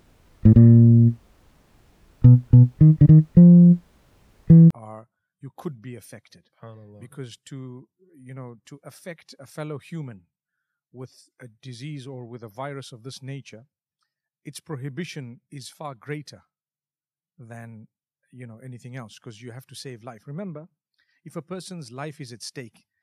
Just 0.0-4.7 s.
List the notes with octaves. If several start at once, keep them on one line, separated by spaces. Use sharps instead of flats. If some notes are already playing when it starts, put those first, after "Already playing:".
A2
A#2
B2
B2
D#3
D3
D#3
F3
E3